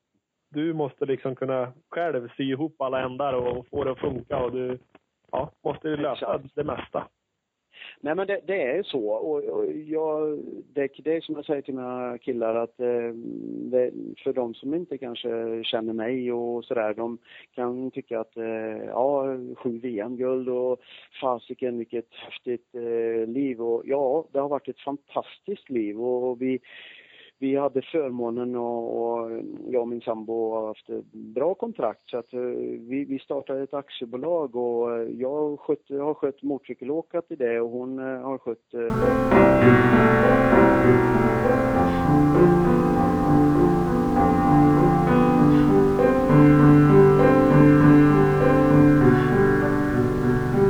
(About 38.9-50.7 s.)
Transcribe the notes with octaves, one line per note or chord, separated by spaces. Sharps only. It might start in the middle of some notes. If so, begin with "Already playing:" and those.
Already playing: B2 A3
C4
C2
B2
A3
C4
C2
B2
A3
C4
F2
D3
F3
B3
F2
D3
F3
B3
F2
D3
F3
B3
D3
G3
C4
D3
D3
G3
C4
D3
D3
G3
C4
D3
B2
G3
D4
B2
B2
G3